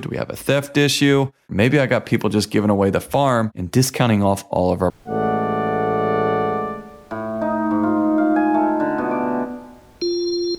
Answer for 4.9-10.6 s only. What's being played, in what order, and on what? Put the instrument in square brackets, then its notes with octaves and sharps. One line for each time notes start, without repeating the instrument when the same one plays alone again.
[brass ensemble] A1 G#3 A3 D5 F#5
[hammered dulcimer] A2
D#4
G#2
F4
F5
G#5
A3
D3
B2
D6
[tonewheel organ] F4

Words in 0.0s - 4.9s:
Do we have a theft issue? Maybe I got people just giving away the farm and discounting off all of our